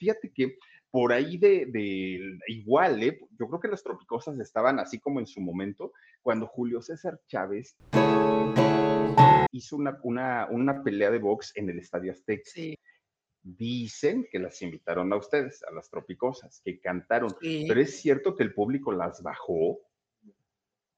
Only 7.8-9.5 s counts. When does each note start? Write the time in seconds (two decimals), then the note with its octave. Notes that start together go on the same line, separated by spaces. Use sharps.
7.93 D3 A3 E4 G#4 C#5
8.56 D3 A3 E4 G#4 C#5
9.17 D2 D3 F#3 A5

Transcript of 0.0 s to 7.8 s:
Fíjate que por ahí de, de, igual, ¿eh? yo creo que las tropicosas estaban así como en su momento, cuando Julio César Chávez